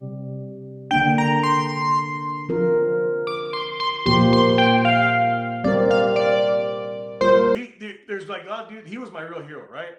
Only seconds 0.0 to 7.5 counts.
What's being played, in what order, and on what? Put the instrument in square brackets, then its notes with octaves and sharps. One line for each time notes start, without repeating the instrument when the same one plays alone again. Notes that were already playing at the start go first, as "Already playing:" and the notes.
Already playing: [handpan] C3 G3
[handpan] D3 A#3 D4 [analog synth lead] G5
[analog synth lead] A#5
C6
[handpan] F3 C4 F4 A#4
[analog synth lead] D6
C6
C6
[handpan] A#2 F3 A#3 G4 [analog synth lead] C6
[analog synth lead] C6
G5
F5
[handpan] G3 C4 A#4 [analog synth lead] D5
[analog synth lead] F5
D5
[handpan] G3 A#3 F4 A#4 [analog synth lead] C5